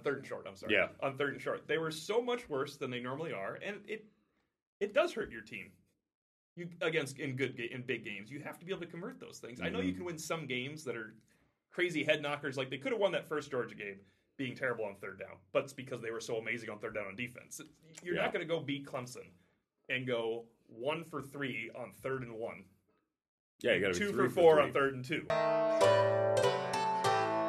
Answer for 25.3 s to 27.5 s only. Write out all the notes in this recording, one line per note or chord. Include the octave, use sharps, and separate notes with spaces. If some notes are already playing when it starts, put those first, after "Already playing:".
Already playing: D#3 A3
A2 G3 B4
C5
C3 F#3 A3 B4
A4
A2 E3 A3 G4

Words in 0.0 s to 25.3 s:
third and short. I'm sorry. Yeah. on third and short, they were so much worse than they normally are, and it it does hurt your team. You against in good ga- in big games, you have to be able to convert those things. I know you can win some games that are crazy head knockers, like they could have won that first Georgia game being terrible on third down, but it's because they were so amazing on third down on defense. You're Yeah. not going to go beat Clemson and go one for three on third and one Yeah, you got to two be for three four three. on third and two.